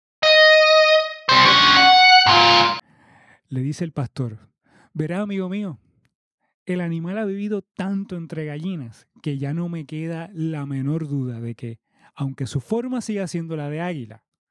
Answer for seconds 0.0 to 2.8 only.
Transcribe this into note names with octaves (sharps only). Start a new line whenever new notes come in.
D#5
G3 C5
C#4 D4
F#5
G#2 F4